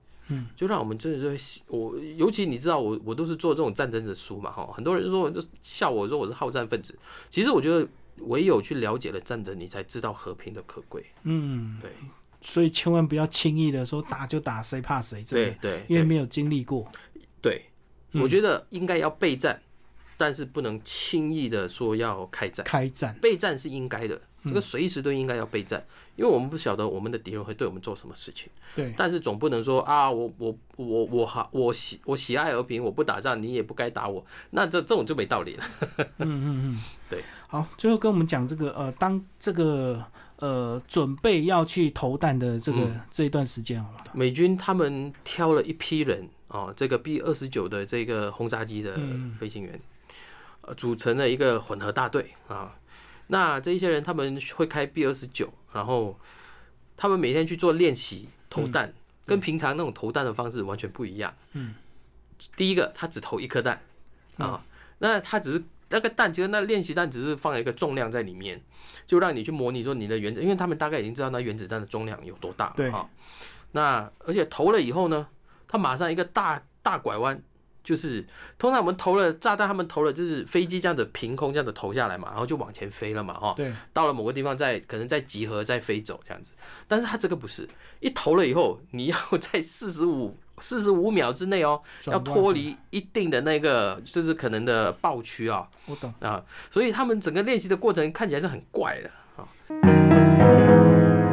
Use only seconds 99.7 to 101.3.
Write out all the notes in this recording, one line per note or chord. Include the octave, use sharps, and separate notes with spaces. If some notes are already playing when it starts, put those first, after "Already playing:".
Already playing: D#4
F#2 D#3
F#2 D#3 E4
G#2 E3 D#4
B3
G#3
G#2 E3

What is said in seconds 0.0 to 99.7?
嗯，就让我们真的是我，尤其你知道我我都是做这种战争的书嘛哈，很多人说就笑我说我是好战分子，其实我觉得唯有去了解了战争，你才知道和平的可贵，嗯，对，所以千万不要轻易的说打就打，谁怕谁，对对，因为没有经历过，对，我觉得应该要备战。但是不能轻易的说要开战，开战。备战是应该的，这个随时都应该要备战，因为我们不晓得我们的敌人会对我们做什么事情。对，但是总不能说啊，我我我我好，我喜我喜爱和平，我不打仗，你也不该打我，那这这种就没道理了。嗯嗯嗯，对。好，最后跟我们讲这个呃，当这个 呃准备要去投弹的这个这一段时间好了，美军他们挑了一批人啊，这个 B 二十九的这个轰炸机的 飞行员。呃，组成了一个混合大队啊。那这一些人他们会开 B 二十九，然后 他们每天去做练习投弹，跟平常那种投弹的方式完全不一样。嗯，第一个他只投一颗弹啊，那他只是那个弹，其实那练习弹只是放了一个重量在里面，就让你去模拟说你的原子，因为他们大概已经知道那原子弹的重量有多大了哈。那而且投了以后呢，他马上一个大大拐弯。就是通常我们投了炸弹，他们投了就是飞机这样子凭空这样子投下来嘛，然后就往前飞了嘛，哈。对。到了某个地方再可能再集合再飞走这样子，但是它这个不是一投了以后，你要在 四十五四十五秒之内哦，要脱离一定的那个就是可能的爆区啊。我懂啊，所以他们整个练习的过程看起来是很怪的啊。